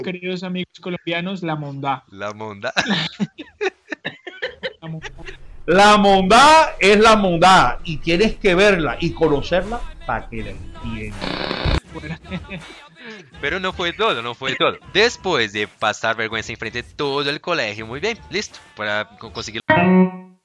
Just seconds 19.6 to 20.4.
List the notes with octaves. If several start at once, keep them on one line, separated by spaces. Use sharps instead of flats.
D#4
F3
F#3